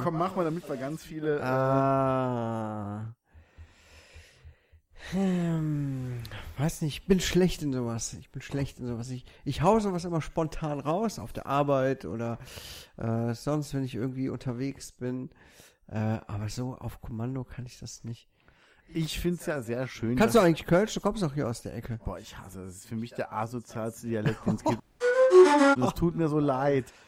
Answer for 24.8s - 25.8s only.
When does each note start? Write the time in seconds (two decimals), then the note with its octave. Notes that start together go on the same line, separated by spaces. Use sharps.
25.01 B4
25.13 C5
25.30 F#4
25.44 D4
25.58 C#4